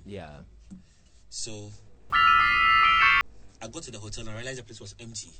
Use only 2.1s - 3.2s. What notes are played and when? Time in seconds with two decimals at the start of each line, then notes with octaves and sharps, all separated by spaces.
2.12 D6 E6 F6 A6 B6 F7
2.27 D#7
2.39 D#6 B6 C7
2.63 F7
2.83 D#6 D7 F7 G7
3.00 C#6 G6 A6 C7 C#7 E7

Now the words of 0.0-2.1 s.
Yeah. So